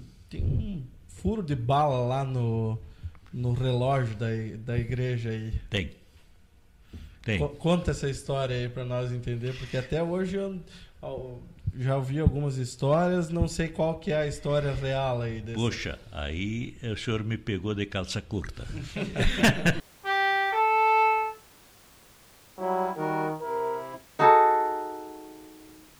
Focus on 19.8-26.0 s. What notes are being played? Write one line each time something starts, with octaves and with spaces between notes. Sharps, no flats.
G4
A4
F#3 G3 E4
D#3 G3 F#4 A#4
C3 E4 A#4
D#4 F#4 G#4 A4